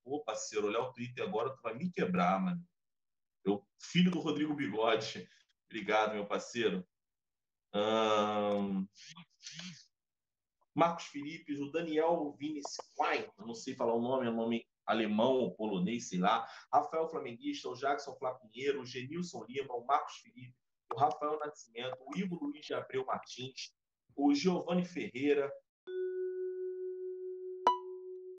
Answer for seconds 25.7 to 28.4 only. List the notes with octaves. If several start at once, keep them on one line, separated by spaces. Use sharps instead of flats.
F#4
B5